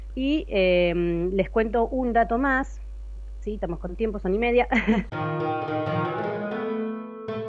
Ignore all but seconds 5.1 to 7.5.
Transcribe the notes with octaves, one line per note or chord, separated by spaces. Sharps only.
D#3 F3
D#3
D3
D#3
D#3 F3
E3 F#3
A3
G#3 A#3
A3 B3
A3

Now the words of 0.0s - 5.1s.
Y em, les cuento un dato más, sí, estamos con tiempo, son y media,